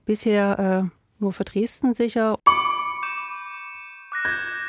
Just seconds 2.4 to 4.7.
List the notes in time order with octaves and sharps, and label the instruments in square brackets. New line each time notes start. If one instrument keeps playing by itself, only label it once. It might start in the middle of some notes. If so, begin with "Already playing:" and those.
[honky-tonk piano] B5 D6 F#7 [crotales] C#7
[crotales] C#6 G6 E7
D6 F#6 A#6
[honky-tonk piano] G6 [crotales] G#6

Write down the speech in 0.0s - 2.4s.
bisher äh, nur für Dresden sicher